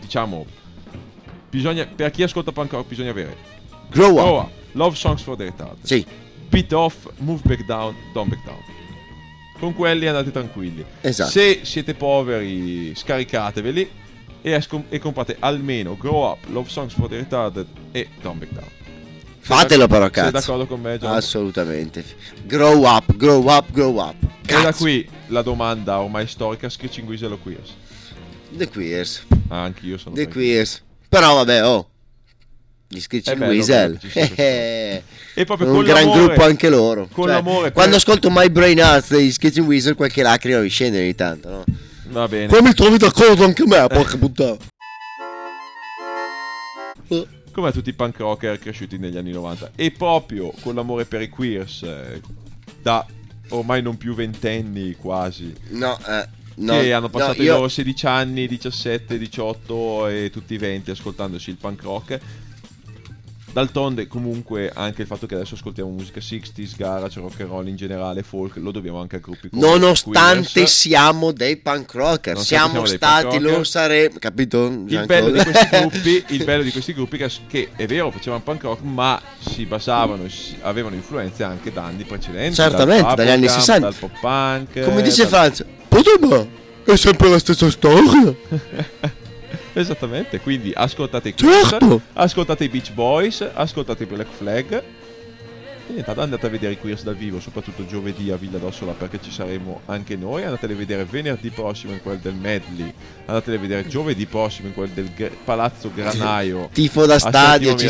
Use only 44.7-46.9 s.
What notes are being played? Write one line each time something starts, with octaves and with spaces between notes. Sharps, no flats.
A5 B5
A5 B5
C#4 F4 A4 B5
A#5
A5 B5
C6
B5
A#5
A5 B5
C#4 F4 A4 C6
B5
A#5 C6
C#4 E4 G4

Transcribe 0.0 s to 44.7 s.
Diciamo, bisogna, per chi ascolta punk rock bisogna avere Grow up. Grow Up, Love Songs for the Retarded, Sì, Beat Off, Move Back Down, Don't Back Down. Con quelli andate tranquilli. Esatto. Se siete poveri, scaricateveli e, e comprate almeno Grow Up, Love Songs for the Retarded e Don't Back Down. fatelo però Sei cazzo. d'accordo con me, John? Assolutamente. Grow up, grow up, grow up. E da Cazzo. qui la domanda ormai storica, Screeching Weasel o Queers? The Queers. Ah, anch'io sono The Queers. Però vabbè, oh. Gli bello Weasel. E proprio un gran gruppo anche loro. con Cioè, l'amore per- Quando ascolto My Brain Arts degli Screeching Weasel, qualche lacrima mi scende ogni tanto, no? Va bene. Come mi trovi d'accordo anche me, porca puttana.